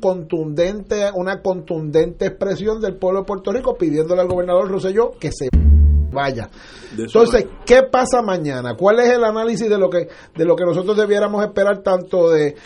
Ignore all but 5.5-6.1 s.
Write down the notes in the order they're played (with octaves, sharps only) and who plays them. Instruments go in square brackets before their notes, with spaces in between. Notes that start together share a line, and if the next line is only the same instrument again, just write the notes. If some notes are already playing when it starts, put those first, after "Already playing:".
[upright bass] D2